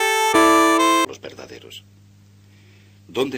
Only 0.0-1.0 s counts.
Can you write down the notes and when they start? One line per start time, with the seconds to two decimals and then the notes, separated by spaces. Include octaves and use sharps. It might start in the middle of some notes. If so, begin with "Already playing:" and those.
Already playing: G4 A4
0.34 E4 A4 D5
0.79 C5